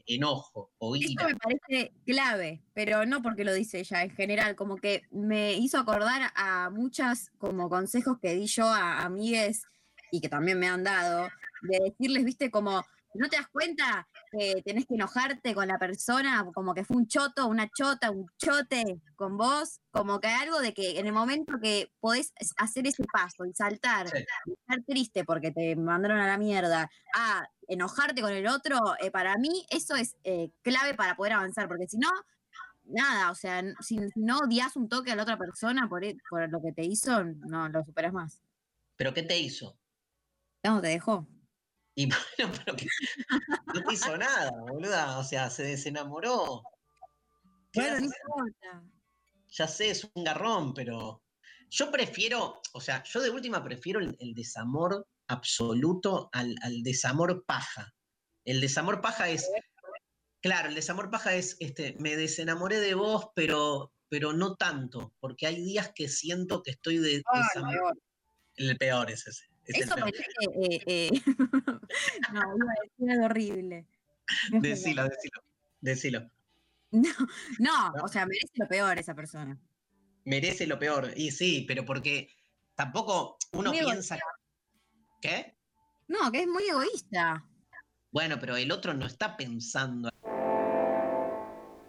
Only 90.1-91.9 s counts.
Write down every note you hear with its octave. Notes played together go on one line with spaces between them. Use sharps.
A1 G2 C3 F3 A3